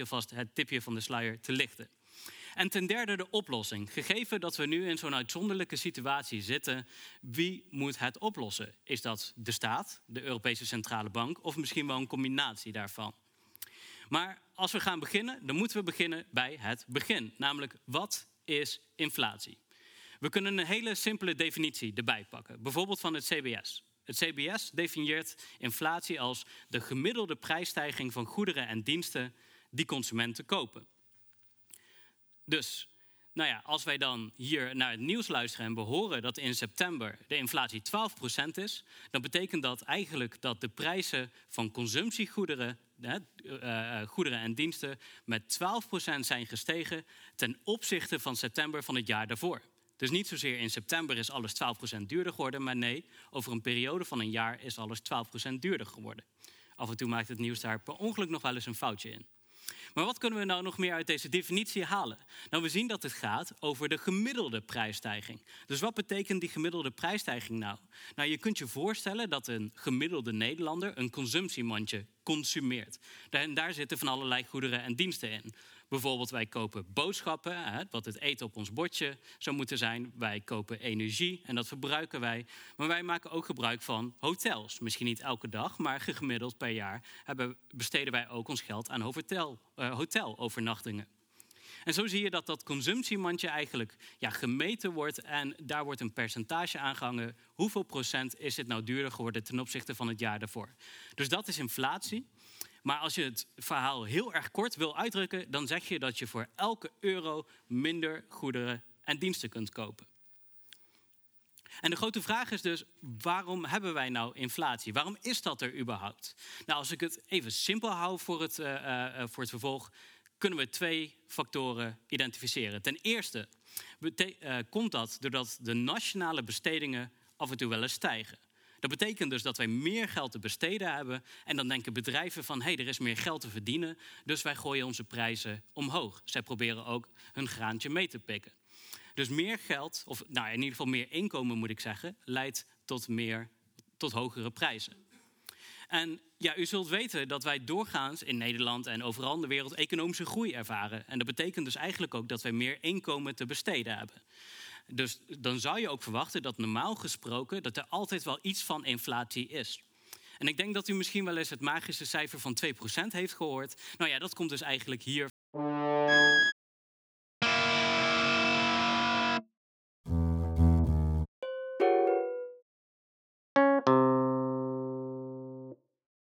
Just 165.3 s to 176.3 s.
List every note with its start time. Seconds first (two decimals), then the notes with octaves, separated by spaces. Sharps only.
165.54 D3
166.09 G#6
167.42 A#3 E4
170.07 E2
170.57 E2
170.89 D#2
171.43 C5
171.80 F4 G4 G#4 A#4 C#5 F#5
172.07 B4
173.56 C#4
173.87 C3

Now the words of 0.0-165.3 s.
alvast het tipje van de sluier te lichten. En ten derde de oplossing. Gegeven dat we nu in zo'n uitzonderlijke situatie zitten, wie moet het oplossen? Is dat de staat, de Europese Centrale Bank of misschien wel een combinatie daarvan? Maar als we gaan beginnen, dan moeten we beginnen bij het begin. Namelijk, wat is inflatie? We kunnen een hele simpele definitie erbij pakken, bijvoorbeeld van het CBS. Het CBS definieert inflatie als de gemiddelde prijsstijging van goederen en diensten die consumenten kopen. Dus, nou ja, als wij dan hier naar het nieuws luisteren en we horen dat in september de inflatie 12% is, dan betekent dat eigenlijk dat de prijzen van consumptiegoederen, uh, goederen en diensten, met 12% zijn gestegen ten opzichte van september van het jaar daarvoor. Dus niet zozeer in september is alles 12% duurder geworden, maar nee, over een periode van een jaar is alles 12% duurder geworden. Af en toe maakt het nieuws daar per ongeluk nog wel eens een foutje in. Maar wat kunnen we nou nog meer uit deze definitie halen? Nou, we zien dat het gaat over de gemiddelde prijsstijging. Dus wat betekent die gemiddelde prijsstijging nou? Nou, je kunt je voorstellen dat een gemiddelde Nederlander een consumptiemandje consumeert. En daar zitten van allerlei goederen en diensten in. Bijvoorbeeld, wij kopen boodschappen, wat het eten op ons bordje zou moeten zijn. Wij kopen energie en dat verbruiken wij. Maar wij maken ook gebruik van hotels. Misschien niet elke dag, maar gemiddeld per jaar besteden wij ook ons geld aan uh, hotelovernachtingen. En zo zie je dat dat consumptiemandje eigenlijk ja, gemeten wordt en daar wordt een percentage aangehangen. Hoeveel procent is het nou duurder geworden ten opzichte van het jaar daarvoor? Dus dat is inflatie. Maar als je het verhaal heel erg kort wil uitdrukken, dan zeg je dat je voor elke euro minder goederen en diensten kunt kopen. En de grote vraag is dus, waarom hebben wij nou inflatie? Waarom is dat er überhaupt? Nou, als ik het even simpel hou voor het, uh, uh, voor het vervolg, kunnen we twee factoren identificeren. Ten eerste uh, komt dat doordat de nationale bestedingen af en toe wel eens stijgen. Dat betekent dus dat wij meer geld te besteden hebben. En dan denken bedrijven van, hé, hey, er is meer geld te verdienen. Dus wij gooien onze prijzen omhoog. Zij proberen ook hun graantje mee te pikken. Dus meer geld, of nou, in ieder geval meer inkomen moet ik zeggen, leidt tot meer tot hogere prijzen. En ja, u zult weten dat wij doorgaans in Nederland en overal in de wereld economische groei ervaren. En dat betekent dus eigenlijk ook dat wij meer inkomen te besteden hebben. Dus dan zou je ook verwachten dat normaal gesproken dat er altijd wel iets van inflatie is. En ik denk dat u misschien wel eens het magische cijfer van 2% heeft gehoord. Nou ja, dat komt dus eigenlijk hier